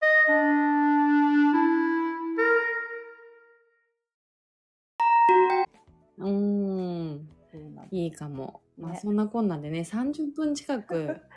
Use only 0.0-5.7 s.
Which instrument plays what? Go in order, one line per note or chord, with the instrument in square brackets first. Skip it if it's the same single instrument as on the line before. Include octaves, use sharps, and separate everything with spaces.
[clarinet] D#5
D4
E4
A#4
[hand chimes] A#5
F#4
G5